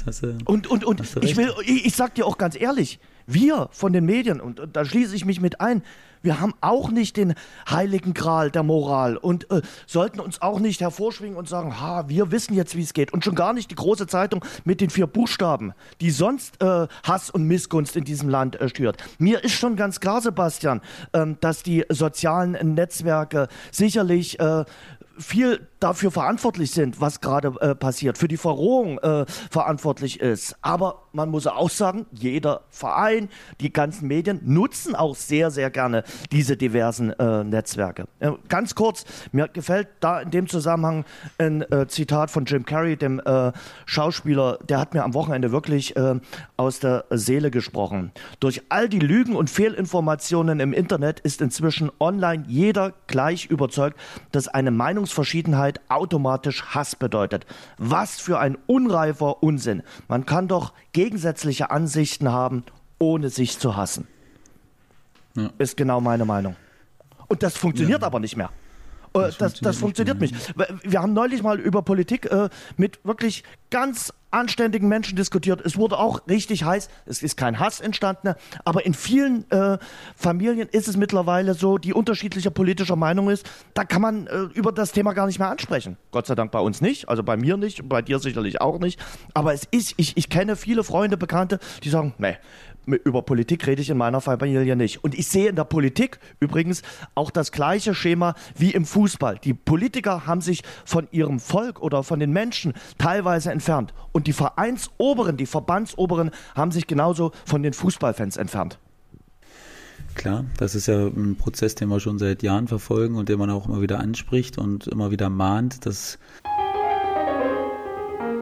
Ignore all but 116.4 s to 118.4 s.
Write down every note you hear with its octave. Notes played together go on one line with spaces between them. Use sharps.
G#5
G4 G5
G#4 G#5
F5
G4 G5
G4 G5
D#4 D#5
C#4 C#5
C4 C5
G#4
G4
G#4
G#4
A#3 A#4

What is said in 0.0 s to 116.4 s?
Hast du, Und, und, und ich, will, ich, ich sag dir auch ganz ehrlich, wir von den Medien, und, und da schließe ich mich mit ein, wir haben auch nicht den heiligen Gral der Moral und äh, sollten uns auch nicht hervorschwingen und sagen, ha, wir wissen jetzt, wie es geht. Und schon gar nicht die große Zeitung mit den vier Buchstaben, die sonst äh, Hass und Missgunst in diesem Land äh, stört. Mir ist schon ganz klar, Sebastian, ähm, dass die sozialen Netzwerke sicherlich äh, viel dafür verantwortlich sind, was gerade äh, passiert, für die Verrohung äh, verantwortlich ist. Aber man muss auch sagen, jeder Verein, die ganzen Medien nutzen auch sehr, sehr gerne diese diversen äh, Netzwerke. Äh, ganz kurz, mir gefällt da in dem Zusammenhang ein äh, Zitat von Jim Carrey, dem äh, Schauspieler, der hat mir am Wochenende wirklich aus der Seele gesprochen. Durch all die Lügen und Fehlinformationen im Internet ist inzwischen online jeder gleich überzeugt, dass eine Meinungsverschiedenheit automatisch Hass bedeutet. Was für ein unreifer Unsinn. Man kann doch gegensätzliche Ansichten haben, ohne sich zu hassen. Ja. Ist genau meine Meinung. Und das funktioniert Ja. aber nicht mehr. Äh, Das, das, Das funktioniert, funktioniert nicht. Wir haben neulich mal über Politik äh, mit wirklich ganz anständigen Menschen diskutiert. Es wurde auch richtig heiß. Es ist kein Hass entstanden, aber in vielen äh, Familien ist es mittlerweile so, die unterschiedlicher politischer Meinung ist, da kann man äh, über das Thema gar nicht mehr ansprechen. Gott sei Dank bei uns nicht, also bei mir nicht, bei dir sicherlich auch nicht. Aber es ist, ich, ich kenne viele Freunde, Bekannte, die sagen, nee, über Politik rede ich in meiner Familie nicht. Und ich sehe in der Politik übrigens auch das gleiche Schema wie im Fußball. Die Politiker haben sich von ihrem Volk oder von den Menschen teilweise entfernt. Und die Vereinsoberen, die Verbandsoberen haben sich genauso von den Fußballfans entfernt. Klar, das ist ja ein Prozess, den wir schon seit Jahren verfolgen und den man auch immer wieder anspricht und immer wieder mahnt, dass,